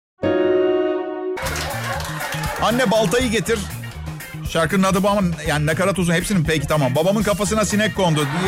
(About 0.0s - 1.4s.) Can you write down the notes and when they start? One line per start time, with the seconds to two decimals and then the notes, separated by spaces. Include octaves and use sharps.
0.23 D#4 F4 F#4 C#5